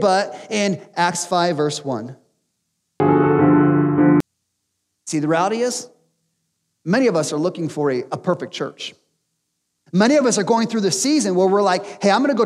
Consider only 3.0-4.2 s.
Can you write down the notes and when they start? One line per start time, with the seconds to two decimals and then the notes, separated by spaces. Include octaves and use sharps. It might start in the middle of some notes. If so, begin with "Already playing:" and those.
Already playing: G2 D3 F3 F#4 G#4
3.09 A4
3.23 A4
3.38 G2 D3 F3
3.98 D3 F3